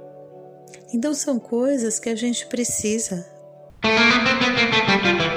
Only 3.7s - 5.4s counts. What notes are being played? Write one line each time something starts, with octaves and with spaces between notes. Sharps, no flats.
A3
A#3
B3
C4
B3
A#3
A3
G3
F3
E3